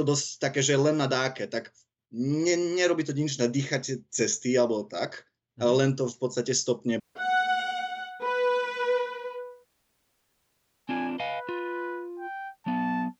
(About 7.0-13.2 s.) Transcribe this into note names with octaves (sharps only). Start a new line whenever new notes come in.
F#5
B4
C4 D4 F4 G#5
B4 D#5 F5 G#5
F4
G5
F#3 B3 A5